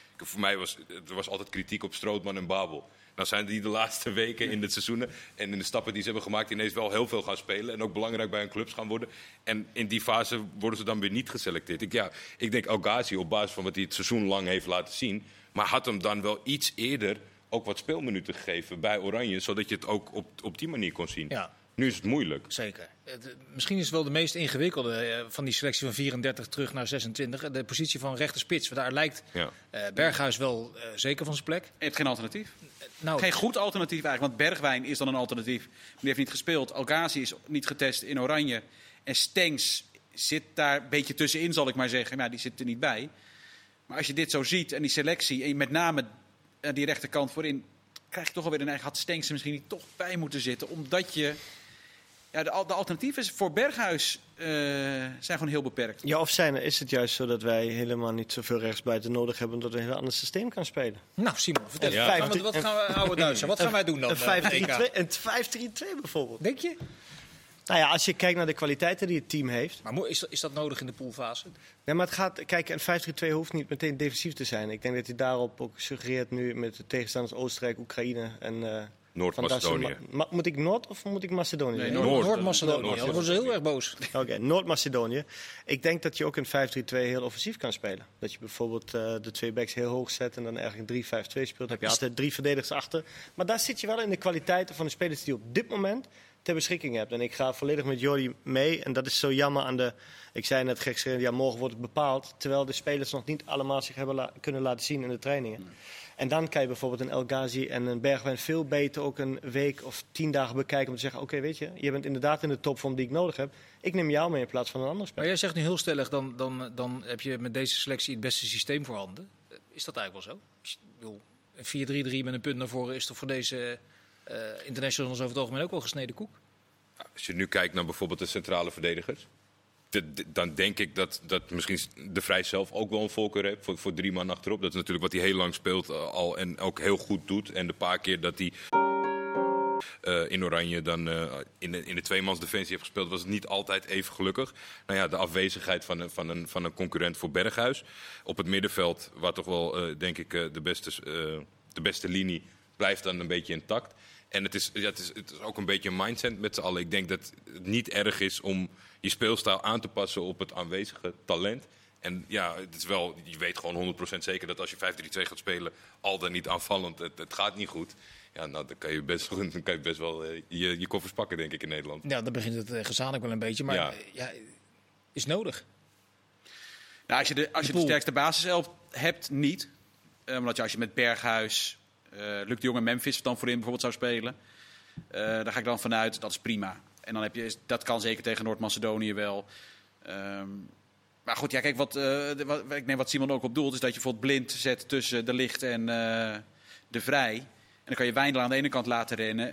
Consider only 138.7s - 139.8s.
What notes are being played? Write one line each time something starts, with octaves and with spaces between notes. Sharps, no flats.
G3 C#4 G4 A#4
C#5
G3 C#4 G4 C5